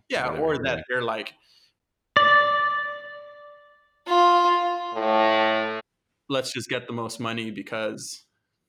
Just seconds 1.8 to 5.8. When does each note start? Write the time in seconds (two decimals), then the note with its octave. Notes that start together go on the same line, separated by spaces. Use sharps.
2.17 D5
4.07 F4
4.94 A2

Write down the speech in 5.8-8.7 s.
let's just get the most money because